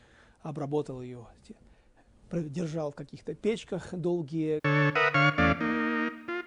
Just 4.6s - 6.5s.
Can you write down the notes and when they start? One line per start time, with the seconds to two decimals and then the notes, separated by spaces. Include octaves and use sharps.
4.64 D3 A4 C#5
4.95 A#4 B4 E5 F#5 D#6
5.14 D3 C#5 F5 C#6 F6
5.38 E2 A3 C#4 D5 F5
5.61 A#3 D#4
6.28 F4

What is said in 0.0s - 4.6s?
обработал ее держал в каких-то печках долгие